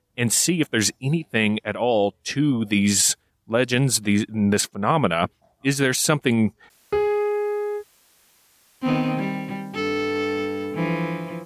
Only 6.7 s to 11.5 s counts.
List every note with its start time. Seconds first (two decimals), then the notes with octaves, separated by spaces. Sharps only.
6.92 G#4
8.82 D#3 B3 C4
9.17 G3
9.74 G2 A4
10.74 E3 F3